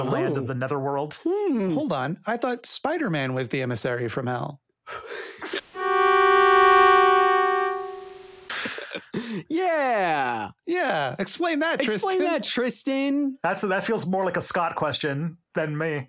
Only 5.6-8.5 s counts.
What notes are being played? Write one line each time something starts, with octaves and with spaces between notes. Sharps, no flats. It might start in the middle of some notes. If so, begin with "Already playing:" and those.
F#4 G4